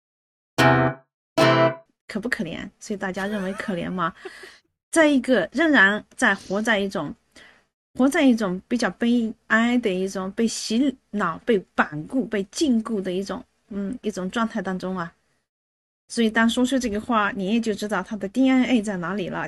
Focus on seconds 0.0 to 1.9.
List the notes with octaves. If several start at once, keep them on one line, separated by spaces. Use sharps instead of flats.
E2 C3 E3
C3 E3 A3 C4 E4